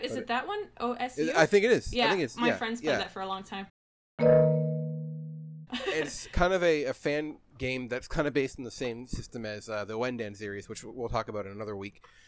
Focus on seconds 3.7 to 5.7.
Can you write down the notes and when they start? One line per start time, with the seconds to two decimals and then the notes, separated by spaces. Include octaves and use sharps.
4.19 D#3 A#3 A#4 B4 D5 D#5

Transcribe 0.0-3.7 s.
is it that one? O S U. I think it is. Yeah, I think it's my yeah, friends played yeah. that for a long time.